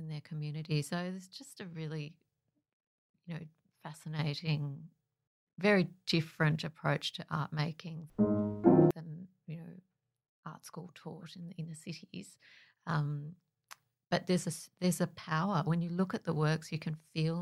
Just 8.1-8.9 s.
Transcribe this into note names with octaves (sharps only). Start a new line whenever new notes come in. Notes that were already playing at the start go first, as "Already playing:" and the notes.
G#2
D#3 F#3 C4 F4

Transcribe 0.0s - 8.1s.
in their community. So it's just a really, you know, fascinating, very different approach to art making